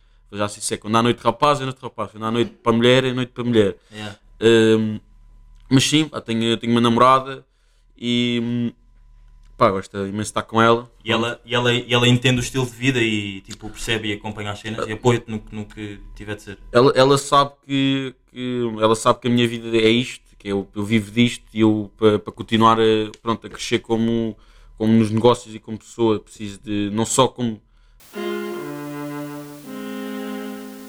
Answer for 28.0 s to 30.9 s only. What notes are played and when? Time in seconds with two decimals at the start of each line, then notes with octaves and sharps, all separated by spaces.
28.14 G#3 F4
28.56 D3
29.65 G#3 C4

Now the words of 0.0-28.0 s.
já sei se é quando há noite de rapaz é noite de rapaz, quando há noite para mulher é noite para mulher. Yeah. Um, mas sim, pá, tenho, tenho uma namorada e hum, pá, gosto imenso de estar com ela. E ela, e, ela, e ela entende o estilo de vida e tipo, percebe e acompanha as cenas e apoia-te no, que- no que tiver de ser. Ela, ela sabe que, que ela sabe que a minha vida é isto, que eu, eu vivo disto e eu para para continuar a, pronto, a crescer como, como nos negócios e como pessoa preciso de não só como